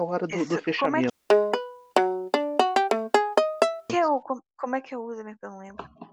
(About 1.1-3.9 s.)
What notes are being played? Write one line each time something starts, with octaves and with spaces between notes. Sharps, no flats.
G#3
B4
F#3
D4
F#4
G4
A3
G#4
D#5
E5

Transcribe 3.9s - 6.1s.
que é o. Como, como é que eu uso, mesmo que eu não lembro?